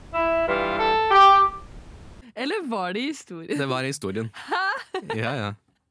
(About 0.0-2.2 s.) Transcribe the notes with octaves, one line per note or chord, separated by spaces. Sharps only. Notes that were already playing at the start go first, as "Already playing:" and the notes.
E4
G2 E3 G3 F4
A4
G4